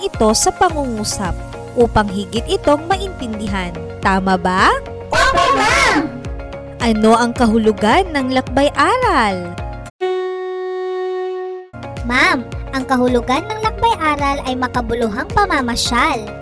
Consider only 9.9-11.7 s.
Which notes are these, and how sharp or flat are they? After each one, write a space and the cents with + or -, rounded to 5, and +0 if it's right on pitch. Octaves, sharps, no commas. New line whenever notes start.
F#4 +0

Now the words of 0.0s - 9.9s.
ito sa pangungusap upang higit itong maintindihan. Tama ba? Opo, ma'am! Ano ang kahulugan ng lakbay aral?